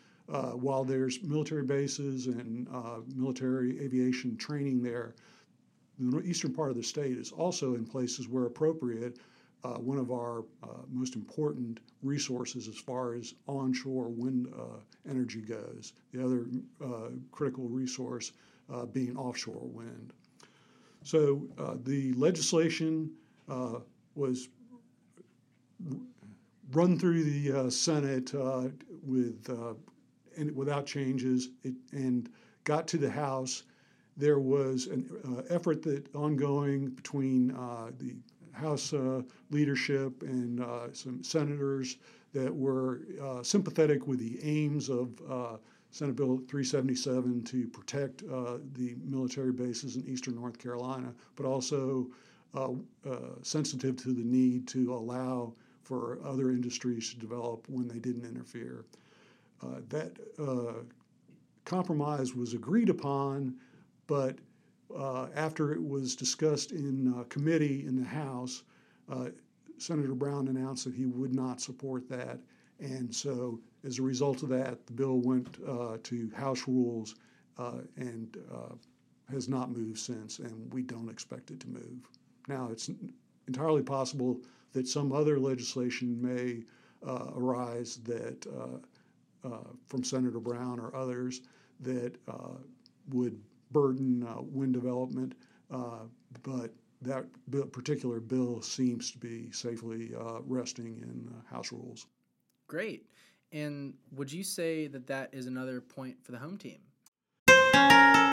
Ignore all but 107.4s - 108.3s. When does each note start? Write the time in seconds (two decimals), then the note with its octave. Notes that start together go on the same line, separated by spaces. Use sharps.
107.48 C5
107.73 C#4
107.90 A#4
108.14 A4